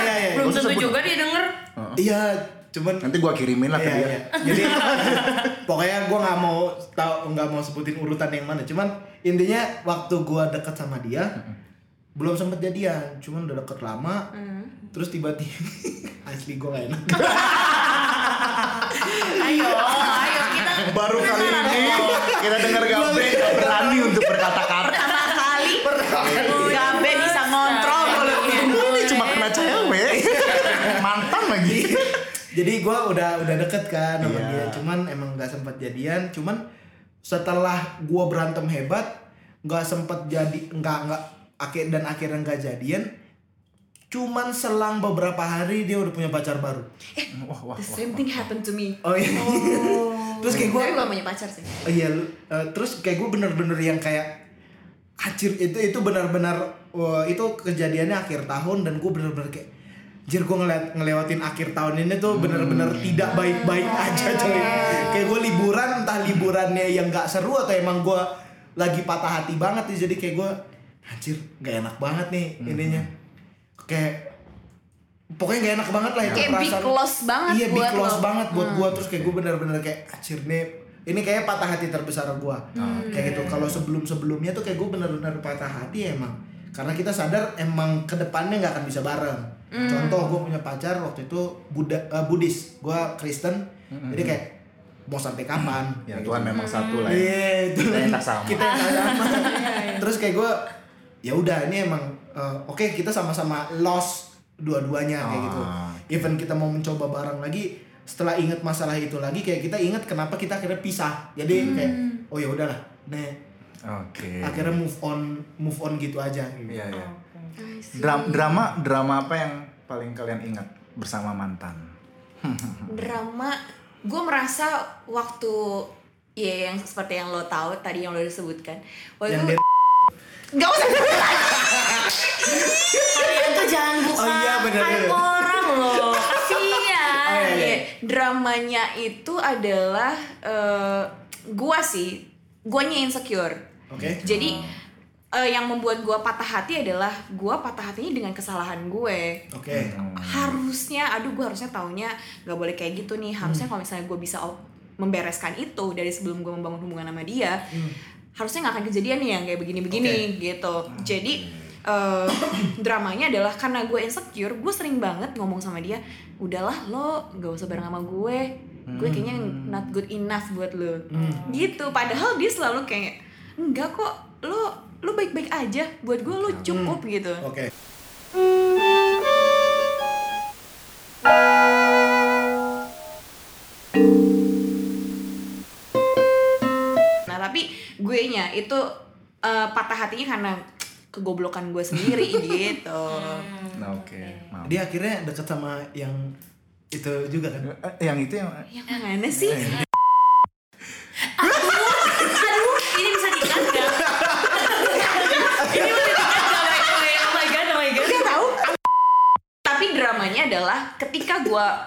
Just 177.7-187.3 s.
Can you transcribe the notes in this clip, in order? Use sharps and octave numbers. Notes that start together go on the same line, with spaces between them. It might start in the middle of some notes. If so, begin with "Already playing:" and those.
F#4
G4 A5
C#5 D5
G#5
B3 B4 D#5 F5 G#5 A5 F6
G3 C4 D4 A4 A#4
C5
C5
C4
E5